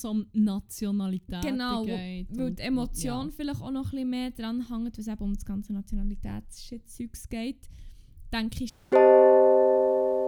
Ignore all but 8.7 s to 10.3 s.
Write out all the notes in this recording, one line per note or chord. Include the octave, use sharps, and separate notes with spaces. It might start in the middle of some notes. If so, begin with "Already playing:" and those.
C4 G4 C5 D#5 A5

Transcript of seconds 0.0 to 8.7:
so um Nationalität genau, geht. weil und- die Emotion ja. vielleicht auch noch ein bisschen mehr dran hängt, wenn es eben um das ganze Nationalitätszeugs geht. Denke ich,